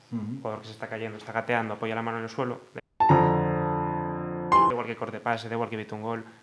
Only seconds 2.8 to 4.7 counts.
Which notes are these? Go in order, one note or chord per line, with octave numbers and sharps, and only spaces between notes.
A5
F2 D3 F3 A#5
C6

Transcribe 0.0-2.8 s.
Uh -huh. Un jugador que se está cayendo, está gateando, apoya la mano en el suelo, da